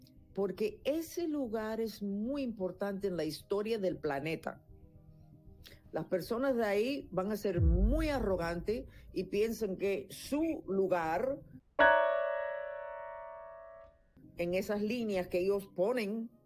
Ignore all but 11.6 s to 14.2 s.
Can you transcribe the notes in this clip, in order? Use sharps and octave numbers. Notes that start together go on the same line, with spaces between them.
C#5 D5 E5 A#5 F#6 G#6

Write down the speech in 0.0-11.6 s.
porque ese lugar es muy importante en la historia del planeta. Las personas de ahí van a ser muy arrogantes y piensan que su lugar